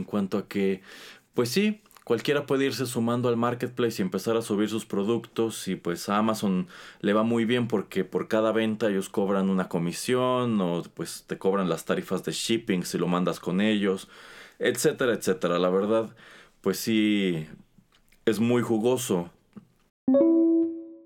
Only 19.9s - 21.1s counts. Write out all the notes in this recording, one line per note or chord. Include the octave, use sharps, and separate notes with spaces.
C4
C#5
E4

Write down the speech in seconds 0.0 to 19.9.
cuanto a que, pues sí, cualquiera puede irse sumando al marketplace y empezar a subir sus productos y pues a Amazon le va muy bien porque por cada venta ellos cobran una comisión o pues te cobran las tarifas de shipping si lo mandas con ellos, etcétera, etcétera. La verdad, pues sí es muy jugoso